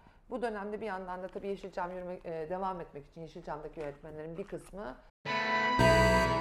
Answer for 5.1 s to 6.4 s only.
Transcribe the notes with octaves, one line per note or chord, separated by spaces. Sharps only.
A3 B3 B5
B1 E3 G#4 E5 A#5 G6